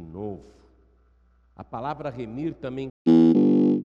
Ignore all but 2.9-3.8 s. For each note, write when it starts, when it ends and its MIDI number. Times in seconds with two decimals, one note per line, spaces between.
3.07 3.34 40
3.34 3.74 31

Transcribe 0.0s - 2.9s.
novo. A palavra remir também